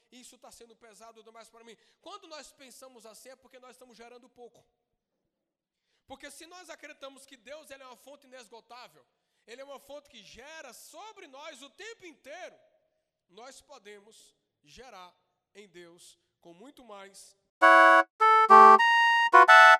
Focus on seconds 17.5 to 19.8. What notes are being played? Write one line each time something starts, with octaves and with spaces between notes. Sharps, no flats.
E4 C#5 F#5
A4
A3 G4
A#5
F4 F#4 B4
E5 F#5 A5